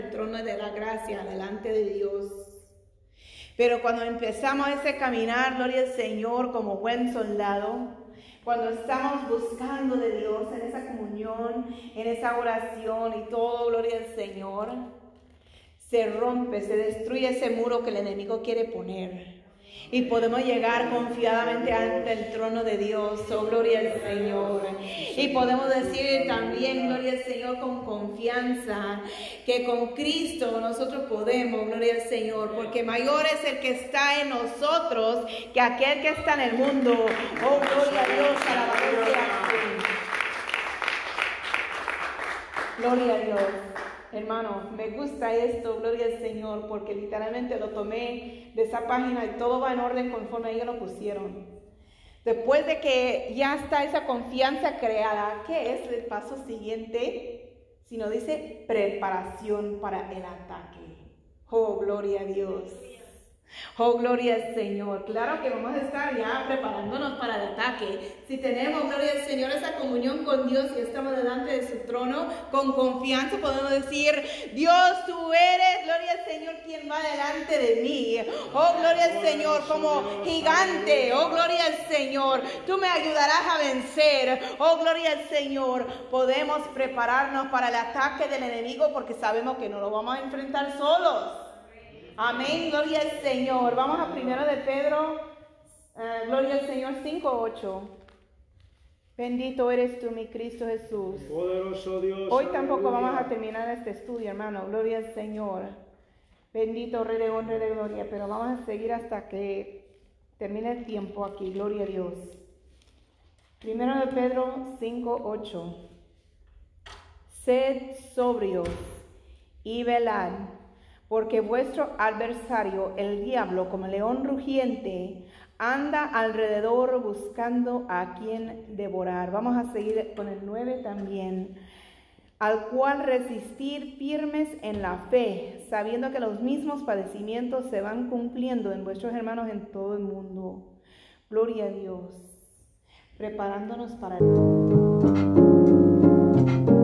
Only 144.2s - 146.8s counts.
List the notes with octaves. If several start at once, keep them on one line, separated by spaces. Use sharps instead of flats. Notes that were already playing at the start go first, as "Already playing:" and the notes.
Already playing: G#2 D#3 G#3
G#2
D#3 G#3
G2
F3 G#3 C#4 F4
G2
F3 G#3 C#4 F4
C3
G3 A#3 C#4